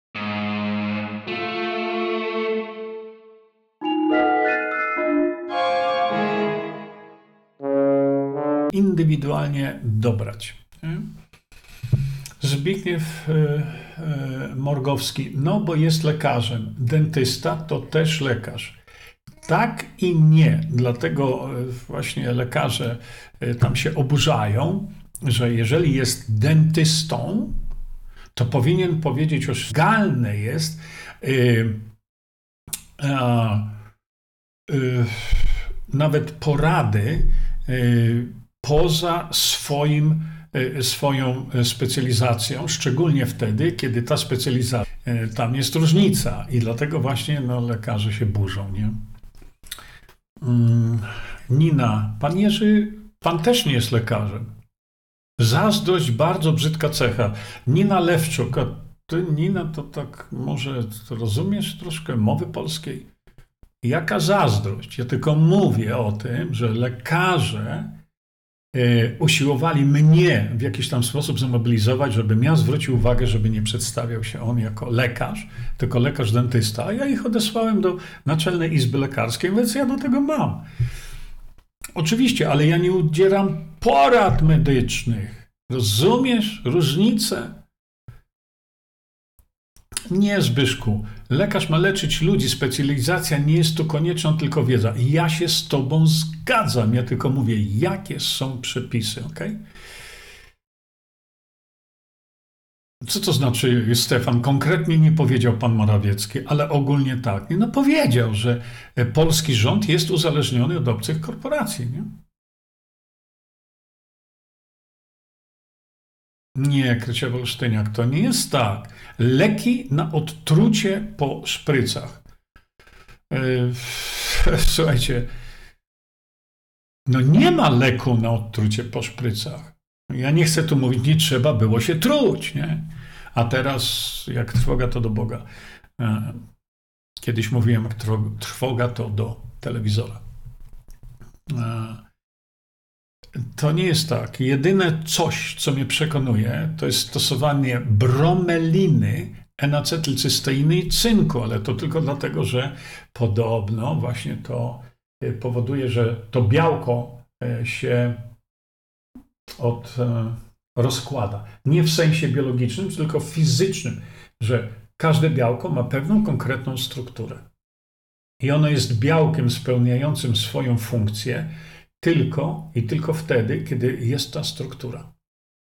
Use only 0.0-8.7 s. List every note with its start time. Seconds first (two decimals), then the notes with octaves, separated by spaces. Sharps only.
0.15 G#2
1.28 A3 F4
2.22 A4
3.81 D#4 F4 G#5 F7
4.10 A4 B4 D#5 F#5 F6 B6
4.45 F#6 A6 C7 D#7
4.71 E6 C7
4.96 D4 F4 D#5
5.51 C5 F5 G#5 C#6 D6
6.09 D#3 G#3 E4 G#4
7.61 C#3
8.34 D3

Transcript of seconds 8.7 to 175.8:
indywidualnie dobrać. Nie? Zbigniew Morgowski, no bo jest lekarzem. Dentysta to też lekarz. Tak i nie. Dlatego właśnie lekarze tam się oburzają, że jeżeli jest dentystą, to powinien powiedzieć, że legalne jest yy, yy, nawet porady yy, poza swoim, swoją specjalizacją, szczególnie wtedy, kiedy ta specjalizacja, tam jest różnica i dlatego właśnie no, lekarze się burzą. Nie? Mm, Nina, pan Jerzy, pan też nie jest lekarzem. Zazdrość, bardzo brzydka cecha. Nina Lewczuk, a ty, Nina, to tak może rozumiesz troszkę mowy polskiej? Jaka zazdrość? Ja tylko mówię o tym, że lekarze e, usiłowali mnie w jakiś tam sposób zmobilizować, żebym ja zwrócił uwagę, żeby nie przedstawiał się on jako lekarz, tylko lekarz dentysta, a ja ich odesłałem do Naczelnej Izby Lekarskiej, więc ja do tego mam. Oczywiście, ale ja nie udzielam porad medycznych. Rozumiesz różnicę? Nie, Zbyszku. Lekarz ma leczyć ludzi. Specjalizacja nie jest tu konieczna, tylko wiedza. Ja się z Tobą zgadzam. Ja tylko mówię, jakie są przepisy, ok? Co to znaczy, Stefan? Konkretnie nie powiedział pan Morawiecki, ale ogólnie tak. No powiedział, że polski rząd jest uzależniony od obcych korporacji. Nie? Nie, Krycia Wolsztyniak, to nie jest tak. Leki na odtrucie po szprycach. Yy, słuchajcie, no nie ma leku na odtrucie po szprycach. Ja nie chcę tu mówić, nie trzeba było się truć, nie? A teraz, jak trwoga, to do Boga. E, kiedyś mówiłem, jak trwoga, to do telewizora. To nie jest tak. Jedyne coś, co mnie przekonuje, to jest stosowanie bromeliny, enacetylcysteiny i cynku, ale to tylko dlatego, że podobno właśnie to e, powoduje, że to białko e, się od, e, rozkłada. Nie w sensie biologicznym, tylko fizycznym, że każde białko ma pewną konkretną strukturę. I ono jest białkiem spełniającym swoją funkcję, tylko i tylko wtedy, kiedy jest ta struktura.